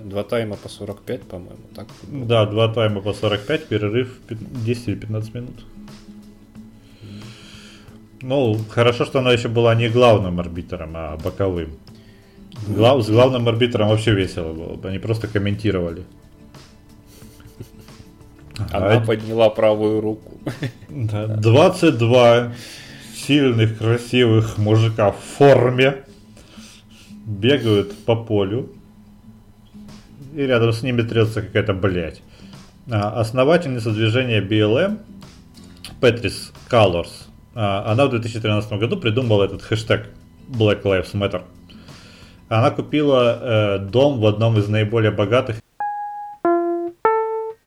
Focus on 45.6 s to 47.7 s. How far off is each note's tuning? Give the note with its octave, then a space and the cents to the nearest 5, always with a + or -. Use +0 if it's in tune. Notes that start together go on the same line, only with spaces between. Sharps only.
G#5 -10
F4 -30
A4 +15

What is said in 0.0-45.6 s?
Два тайма по 45, по-моему, так? Да, два тайма по 45, перерыв 10 или 15 минут. Ну, хорошо, что она еще была не главным арбитром, а боковым. Глав, с главным арбитром вообще весело было бы, они просто комментировали. Она а, подняла правую руку. Да, 22 сильных, красивых мужика в форме бегают по полю. И рядом с ними трется какая-то блядь. А, основательница движения BLM Петрис а, она в 2013 году придумала этот хэштег Black Lives Matter. Она купила э, дом в одном из наиболее богатых